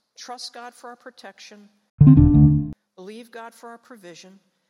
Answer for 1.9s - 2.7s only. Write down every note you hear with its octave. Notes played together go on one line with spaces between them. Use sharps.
D3
C4
E1 D4
D2 D3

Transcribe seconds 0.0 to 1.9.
trust God for our protection,